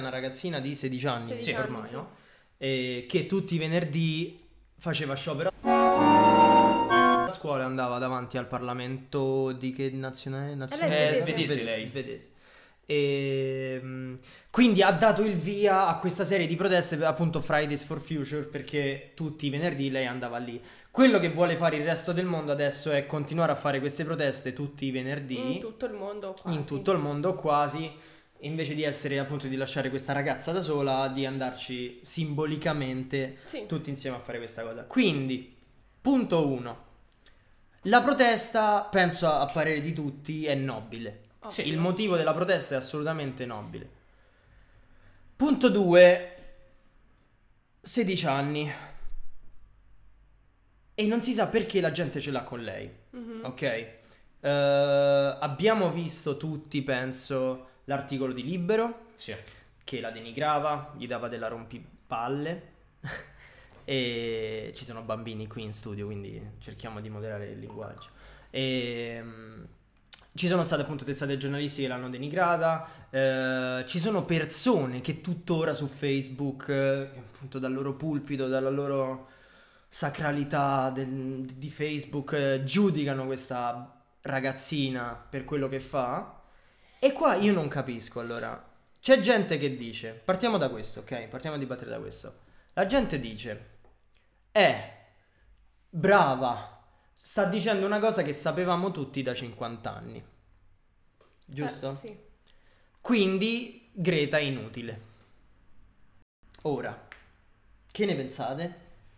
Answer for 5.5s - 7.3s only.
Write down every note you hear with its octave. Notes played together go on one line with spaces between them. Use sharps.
A#3 C#4 F#4 C#5 F#5
A2 D#3 G3 D4 A#5
C4
B2 F4 C#6 G6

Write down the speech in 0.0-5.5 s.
è una ragazzina di 16 anni 16 ormai, anni, sì. no? E che tutti i venerdì faceva sciopero